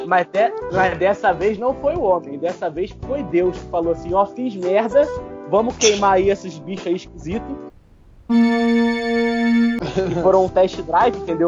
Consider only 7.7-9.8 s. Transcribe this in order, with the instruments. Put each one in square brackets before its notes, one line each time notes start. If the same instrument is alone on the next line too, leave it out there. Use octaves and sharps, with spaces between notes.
[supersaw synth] A#3 A6 C#7